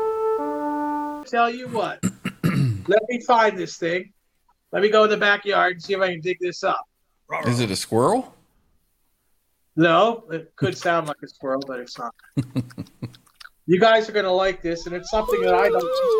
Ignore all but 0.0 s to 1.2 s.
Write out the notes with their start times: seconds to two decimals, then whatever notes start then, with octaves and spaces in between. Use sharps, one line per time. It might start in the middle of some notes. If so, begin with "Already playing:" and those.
Already playing: A4
0.38 D4